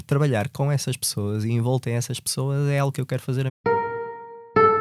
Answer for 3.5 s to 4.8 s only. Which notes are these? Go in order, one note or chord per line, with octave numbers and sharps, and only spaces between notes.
A#4
A4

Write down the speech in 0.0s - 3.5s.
Trabalhar com essas pessoas e envolver essas pessoas é algo que eu quero fazer a